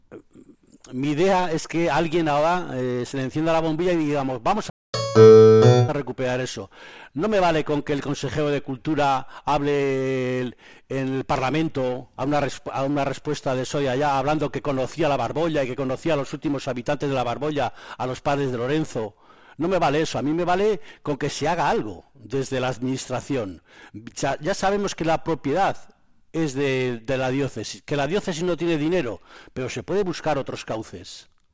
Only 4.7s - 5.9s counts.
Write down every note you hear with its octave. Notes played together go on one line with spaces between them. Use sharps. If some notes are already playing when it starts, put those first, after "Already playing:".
C#5
A2
B2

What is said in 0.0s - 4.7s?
mi idea es que alguien ahora eh, se le encienda la bombilla y digamos, vamos